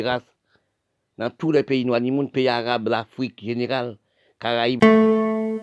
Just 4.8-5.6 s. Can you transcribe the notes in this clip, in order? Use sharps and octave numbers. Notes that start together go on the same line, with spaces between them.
A3